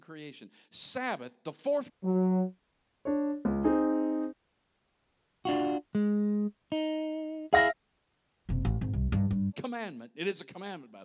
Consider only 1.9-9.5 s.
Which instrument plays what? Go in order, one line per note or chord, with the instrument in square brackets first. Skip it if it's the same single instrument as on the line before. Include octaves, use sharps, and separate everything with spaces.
[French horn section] F#3
[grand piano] D4 C#5
C#2
C4 D#4 G#4
[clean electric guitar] D4 F4 F#4
G#3
D#4
[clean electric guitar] E4 G#4 [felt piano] E5 F5 A#6
[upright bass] F#1 C3
A1
G#1
C2
G2 D#3
G2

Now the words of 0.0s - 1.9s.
creation. Sabbath, the fourth